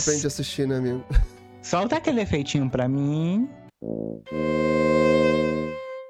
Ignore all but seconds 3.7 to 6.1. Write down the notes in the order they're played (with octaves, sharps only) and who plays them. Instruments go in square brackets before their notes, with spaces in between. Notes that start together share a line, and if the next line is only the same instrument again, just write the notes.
[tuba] A1
[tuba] D#2 [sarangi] C5